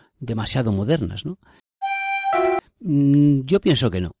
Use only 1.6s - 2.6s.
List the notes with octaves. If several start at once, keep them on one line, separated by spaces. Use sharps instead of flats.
G5
F4 F#4 E5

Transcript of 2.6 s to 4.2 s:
Mm, yo pienso que no.